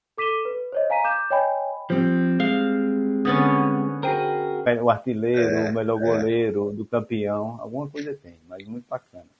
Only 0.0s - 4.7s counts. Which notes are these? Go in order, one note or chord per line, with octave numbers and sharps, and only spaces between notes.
A4 D6 B6 D#7 E7 G7
B4
C5 C#5 D#5
F5 G#5 A#5 B6 D#7
D6 G6 E7
C#5 D#5 G5 G#5 B5
F3 G3 C4 C5
G#3 F5
D3 B3 C#4 D#6 A6
F#4 G#4 A#4 C5 G5 D#7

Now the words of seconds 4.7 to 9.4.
O artilheiro, É, o melhor é. goleiro, do campeão, alguma coisa tem, mas muito bacana.